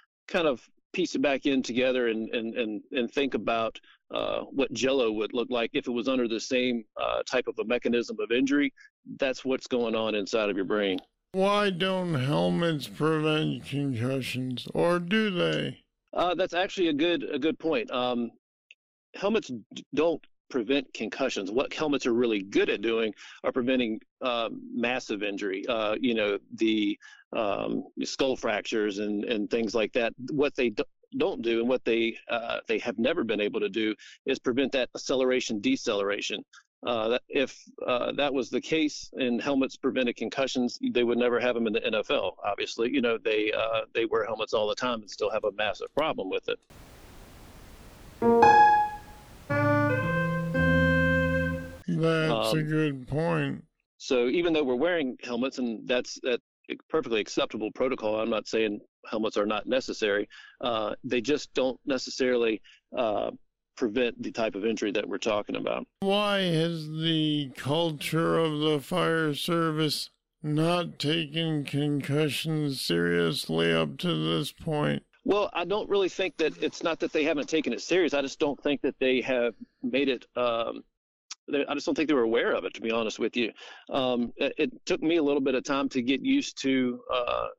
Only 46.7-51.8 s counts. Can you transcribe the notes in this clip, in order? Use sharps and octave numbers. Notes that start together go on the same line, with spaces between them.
A#3
G#5
A2 C#3 D4
C5
B1 E3
E2 E3 C4 C5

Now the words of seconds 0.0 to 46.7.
kind of piece it back in together and and and, and think about uh, what Jello would look like if it was under the same uh, type of a mechanism of injury, that's what's going on inside of your brain. Why don't helmets prevent concussions, or do they? Uh, that's actually a good a good point. Um, helmets d- don't prevent concussions. What helmets are really good at doing are preventing um, massive injury. Uh, you know, the um, skull fractures and and things like that. What they do, don't do and what they uh, they have never been able to do is prevent that acceleration deceleration. Uh, that if uh, that was the case and helmets prevented concussions, they would never have them in the NFL. Obviously, you know they uh, they wear helmets all the time and still have a massive problem with it.